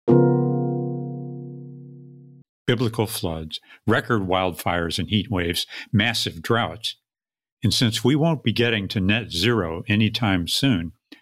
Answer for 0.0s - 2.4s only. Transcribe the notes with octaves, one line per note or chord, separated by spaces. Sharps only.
C#3 F3 B3 F4 A#4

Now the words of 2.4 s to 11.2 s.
biblical floods, record wildfires and heat waves, massive droughts. And since we won't be getting to net zero anytime soon,